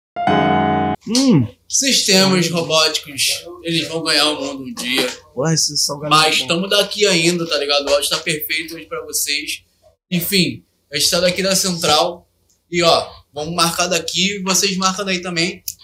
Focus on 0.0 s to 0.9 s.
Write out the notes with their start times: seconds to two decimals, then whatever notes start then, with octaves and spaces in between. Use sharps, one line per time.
0.16 F5
0.27 F#2 D#3 G#3 F#5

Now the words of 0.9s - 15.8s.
Hum. Sistemas robóticos, eles vão ganhar o mundo um dia. Porra, esse salgado Mas é estamos daqui ainda, tá ligado? O áudio tá perfeito hoje pra vocês. Enfim, a gente tá daqui da central. E ó, vamos marcar daqui. Vocês marcam daí também